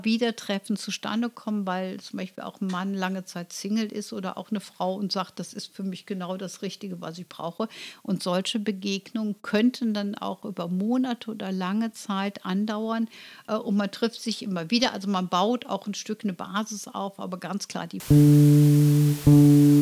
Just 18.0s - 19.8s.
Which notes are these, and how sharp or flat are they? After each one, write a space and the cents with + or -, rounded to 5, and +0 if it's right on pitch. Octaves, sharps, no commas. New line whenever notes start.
D3 +0
D3 -20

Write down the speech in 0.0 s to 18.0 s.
wieder Treffen zustande kommen, weil zum Beispiel auch ein Mann lange Zeit Single ist oder auch auch eine Frau und sagt, das ist für mich genau das Richtige, was ich brauche. Und solche Begegnungen könnten dann auch über Monate oder lange Zeit andauern äh, und man trifft sich immer wieder. Also man baut auch ein Stück eine Basis auf, aber ganz klar, die